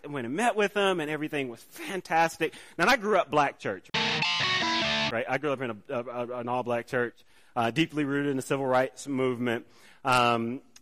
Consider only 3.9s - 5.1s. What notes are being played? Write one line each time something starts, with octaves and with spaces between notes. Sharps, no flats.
D#3 A3
A5 C6
C#2 F#4
A#3 E4
A3 D4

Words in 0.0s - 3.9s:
went and met with them and everything was fantastic. Now I grew up black church,